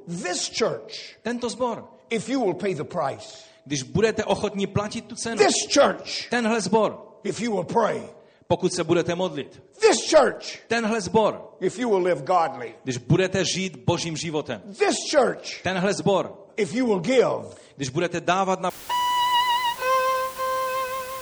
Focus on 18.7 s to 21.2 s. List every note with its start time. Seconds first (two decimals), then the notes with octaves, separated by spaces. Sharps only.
18.89 B5
19.79 C5
20.37 C5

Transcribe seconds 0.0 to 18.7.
This church, tento zbor, if you will pay the price, když budete ochotni platit tu cenu, this church, tenhle zbor, if you will pray, pokud se budete modlit, this church, tenhle zbor, if you will live godly, když budete žít božím životem, this church, tenhle zbor, if you will give, když budete dávat na